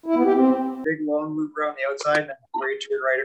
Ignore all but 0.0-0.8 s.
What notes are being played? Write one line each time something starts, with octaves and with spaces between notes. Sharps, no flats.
E4
B3
G4
C4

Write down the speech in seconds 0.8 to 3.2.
big long loop around the outside and then right turn right